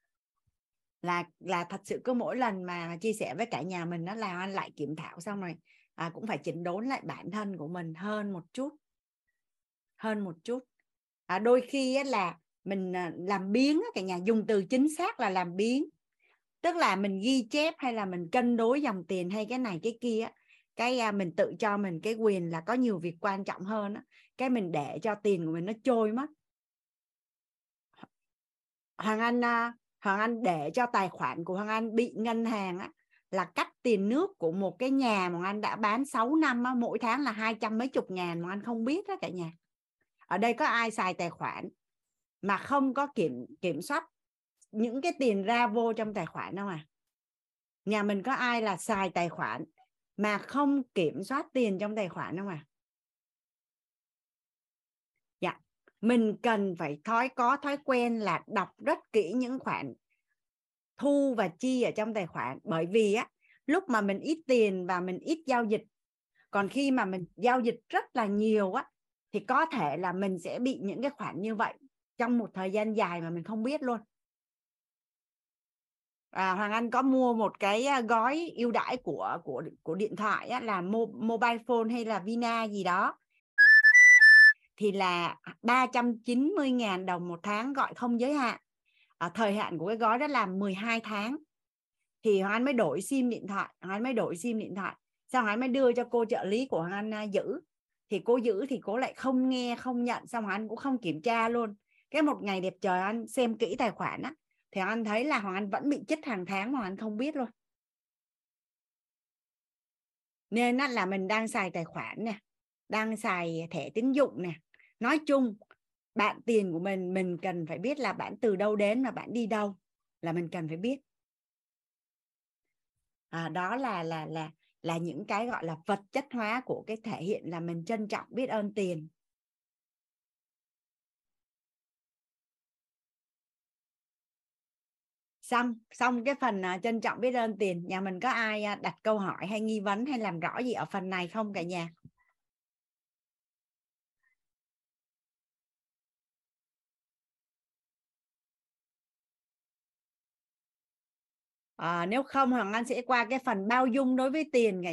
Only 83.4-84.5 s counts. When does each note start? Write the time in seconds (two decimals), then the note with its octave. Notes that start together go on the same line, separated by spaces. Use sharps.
83.59 G#6
83.66 A6
83.84 A6
83.93 B6
84.20 A6